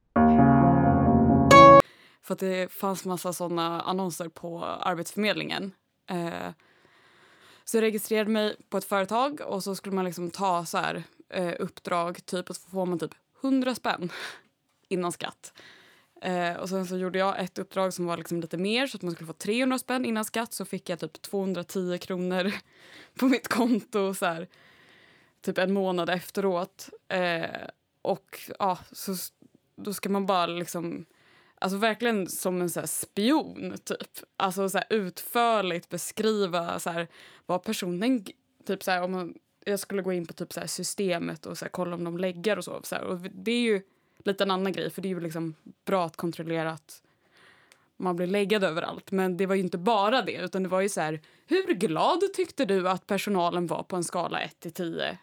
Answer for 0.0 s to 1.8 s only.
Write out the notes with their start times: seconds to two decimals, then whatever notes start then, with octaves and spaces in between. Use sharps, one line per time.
0.16 D#2
0.38 C#3
0.60 F3
0.84 F1
1.06 D#2
1.29 C#3
1.51 E3 C#5